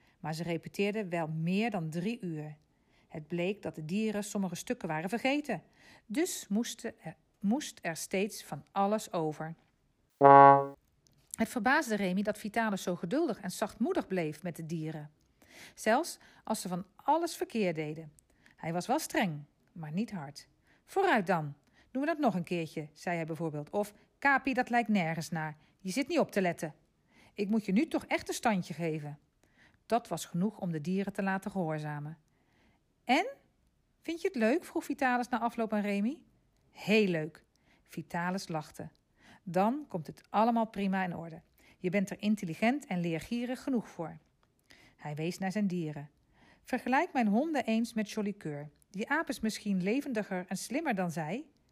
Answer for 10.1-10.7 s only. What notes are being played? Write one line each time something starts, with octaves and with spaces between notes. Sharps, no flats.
C#3